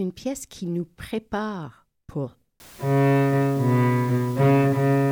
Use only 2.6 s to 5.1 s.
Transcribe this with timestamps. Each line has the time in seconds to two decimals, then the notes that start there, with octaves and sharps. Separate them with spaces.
2.83 C#3
3.60 B2
4.37 C#3
4.76 C#3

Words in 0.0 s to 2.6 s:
une pièce qui nous prépare pour